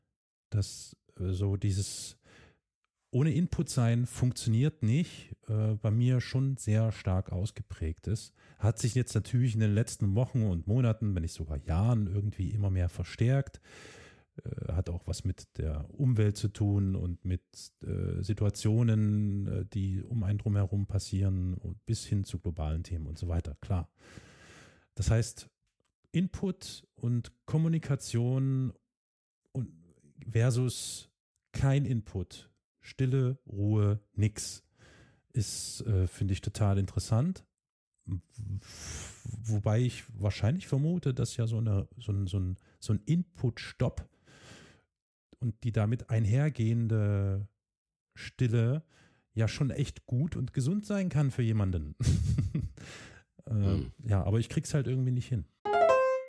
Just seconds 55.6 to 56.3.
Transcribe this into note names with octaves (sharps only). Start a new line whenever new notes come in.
G#4
F5
E5
C5